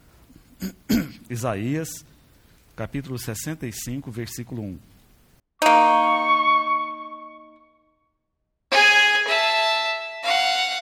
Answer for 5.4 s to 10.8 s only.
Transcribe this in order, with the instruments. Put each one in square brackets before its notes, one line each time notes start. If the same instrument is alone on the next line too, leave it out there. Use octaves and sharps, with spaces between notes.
[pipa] A#3 D#4 [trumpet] C#6
[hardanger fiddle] G#4 G#5
E5 A5
F5 F#5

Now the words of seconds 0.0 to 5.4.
Isaías, capítulo 65, versículo 1.